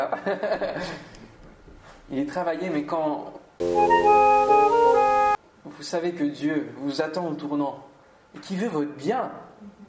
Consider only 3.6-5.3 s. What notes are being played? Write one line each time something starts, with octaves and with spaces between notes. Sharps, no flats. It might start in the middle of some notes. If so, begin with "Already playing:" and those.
Already playing: F2
G#3 G#5
A#5
G#4 G#5
C4
D3 G#4 G#5
A#4 A#5
C4
G#4 G#5